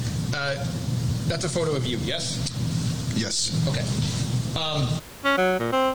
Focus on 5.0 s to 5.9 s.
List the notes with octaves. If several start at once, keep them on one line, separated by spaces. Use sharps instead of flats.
C#4
F#3
A#2
C4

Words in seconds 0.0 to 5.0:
Uh, that's a photo of you, yes? Yes, Okay. Um,